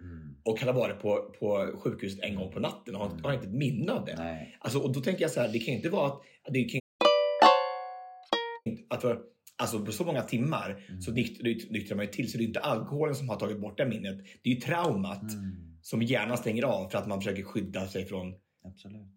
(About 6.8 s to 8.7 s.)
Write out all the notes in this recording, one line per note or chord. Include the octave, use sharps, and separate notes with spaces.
B4 D5
C5 C#5 F#5 A5
A#4